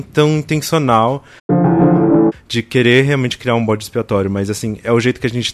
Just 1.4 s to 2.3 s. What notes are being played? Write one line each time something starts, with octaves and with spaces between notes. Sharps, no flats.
D3 F3
E2
D3 F3
A2
E3 A3 D4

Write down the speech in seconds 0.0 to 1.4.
tão intencional